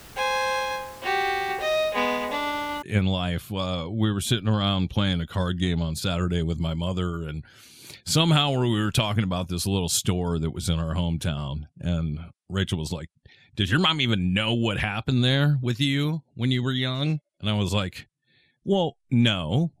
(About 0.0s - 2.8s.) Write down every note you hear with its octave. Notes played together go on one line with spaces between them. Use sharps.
C5 G#5
F#4 G4
D#5
G#3 B3
D4